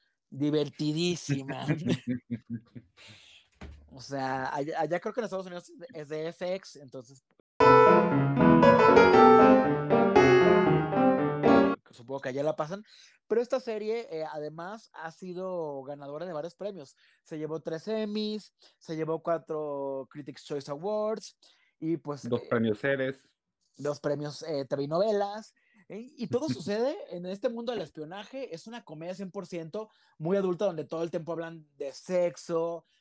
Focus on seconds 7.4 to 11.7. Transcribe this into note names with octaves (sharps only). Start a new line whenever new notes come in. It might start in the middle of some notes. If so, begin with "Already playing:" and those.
C3 A4 B4
F3 G#3
C#3
E3 G#3 B3
A#2 B4 C#5
A4 B4
F#3 A#3 C#4
G#4 A#4
B2 G4 A4
G#3 C4
D3
G3 A#3
C3 F#4 G#4
F3 G#3
D#3
G3 C4
D3
G3 A#3 C#4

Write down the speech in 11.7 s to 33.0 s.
supongo que allá la pasan. Pero esta serie, eh, además, ha sido ganadora de varios premios. Se llevó tres Emmys, se llevó cuatro Critics' Choice Awards y pues... Dos eh, premios Ceres. Dos premios eh, TV novelas. Y todo sucede en este mundo del espionaje. Es una comedia 100% muy adulta donde todo el tiempo hablan de sexo,